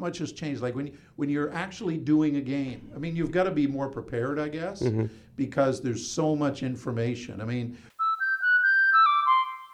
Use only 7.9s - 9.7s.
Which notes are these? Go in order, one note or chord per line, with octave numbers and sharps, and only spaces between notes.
E6
G6
F#6
G6
E6
D6
C6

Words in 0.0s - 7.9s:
much has changed. Like when when you're actually doing a game, I mean, you've got to be more prepared, I guess, mm-hmm. because there's so much information. I mean,